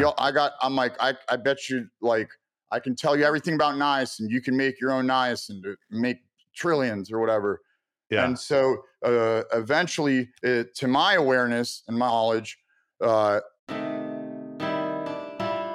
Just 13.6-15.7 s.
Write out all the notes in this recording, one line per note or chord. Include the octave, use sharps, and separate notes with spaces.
C3 D#3 A3
D#3 G3 E4
D4
G3 D4 E4 F4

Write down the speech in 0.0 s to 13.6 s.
yo, I got. I'm like, I I bet you like I can tell you everything about niacin. You can make your own niacin to make trillions or whatever. Yeah. And so uh, eventually, uh, to my awareness and knowledge, uh,